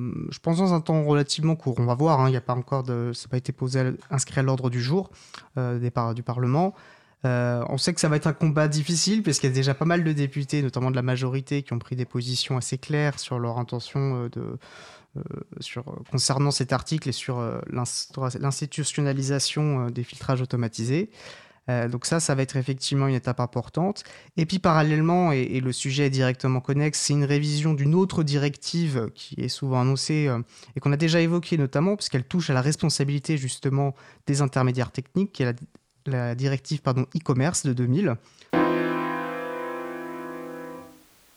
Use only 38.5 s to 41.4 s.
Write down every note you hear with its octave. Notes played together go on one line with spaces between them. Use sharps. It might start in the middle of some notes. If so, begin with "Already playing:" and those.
E3 C4 D#4 F4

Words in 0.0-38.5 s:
je pense dans un temps relativement court. On va voir, hein, il n'y a pas encore ça n'a pas été posé, inscrit à l'ordre du jour euh, des du Parlement. on sait que ça va être un combat difficile parce qu'il y a déjà pas mal de députés, notamment de la majorité, qui ont pris des positions assez claires sur leur intention de, sur, concernant cet article et sur l'institutionnalisation des filtrages automatisés. Euh, donc ça, ça va être effectivement une étape importante. Et puis parallèlement, et, le sujet est directement connexe, c'est une révision d'une autre directive qui est souvent annoncée euh, et qu'on a déjà évoquée notamment parce qu'elle touche à la responsabilité justement des intermédiaires techniques, qui est la, directive e-commerce de 2000.